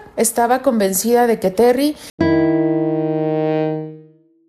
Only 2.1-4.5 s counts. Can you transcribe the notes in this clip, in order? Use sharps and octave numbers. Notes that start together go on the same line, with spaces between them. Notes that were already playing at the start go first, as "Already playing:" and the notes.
D#3 E4